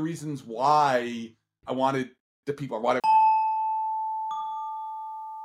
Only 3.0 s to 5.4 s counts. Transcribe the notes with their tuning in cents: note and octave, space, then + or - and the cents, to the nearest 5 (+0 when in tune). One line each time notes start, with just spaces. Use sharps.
A5 -5
D6 +30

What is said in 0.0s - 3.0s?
reasons why I wanted the people, why I